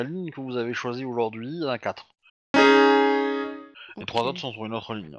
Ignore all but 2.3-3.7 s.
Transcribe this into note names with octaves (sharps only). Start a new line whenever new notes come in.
C#4 D#4 G#4